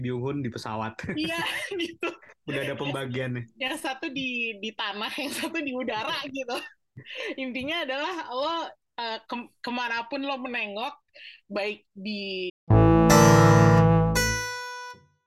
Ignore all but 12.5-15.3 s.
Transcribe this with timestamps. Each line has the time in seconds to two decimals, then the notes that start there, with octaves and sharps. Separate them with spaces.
12.70 A1 A2 E3
13.10 D3 E4 A#4
14.16 B4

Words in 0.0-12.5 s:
Byung Hun di pesawat. Iya gitu. Udah ada pembagiannya. Yang satu di di tanah, yang satu di udara gitu. Intinya adalah lo uh, ke- ke mana pun lo menengok, baik di